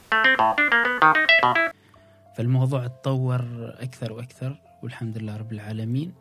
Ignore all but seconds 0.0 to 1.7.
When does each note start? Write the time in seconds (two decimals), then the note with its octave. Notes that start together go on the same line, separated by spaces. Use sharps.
0.12 A3
0.24 C4
0.39 A2
0.58 D4
0.72 A#3
0.85 B3
1.02 D#3
1.15 D#4
1.29 E5
1.43 B2
1.55 E4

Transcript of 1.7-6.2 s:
فالموضوع تطور أكثر وأكثر. والحمد لله رب العالمين.